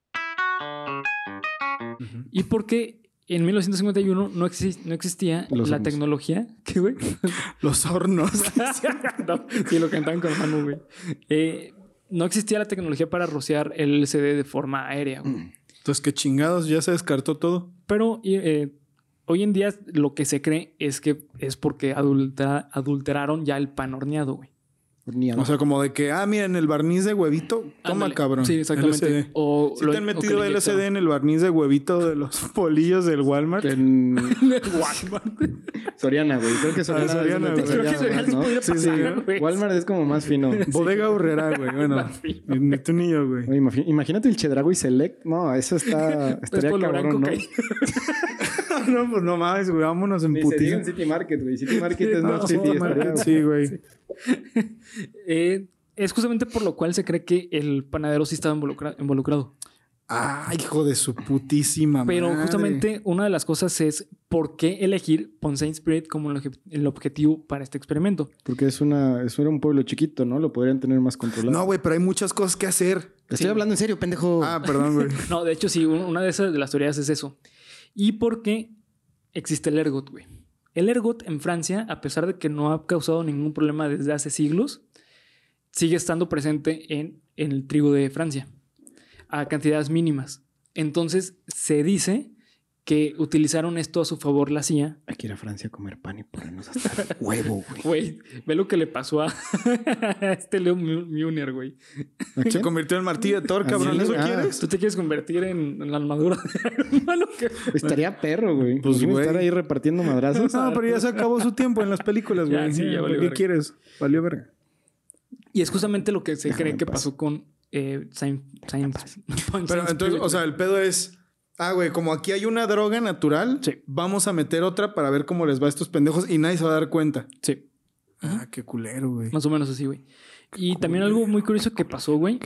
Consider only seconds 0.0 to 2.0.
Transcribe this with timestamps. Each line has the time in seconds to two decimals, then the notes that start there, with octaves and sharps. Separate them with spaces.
0.16 E4
0.38 F#4
0.60 D3
0.87 C#3
1.05 G#5
1.27 G2
1.44 D#5
1.61 C#4
1.80 A#2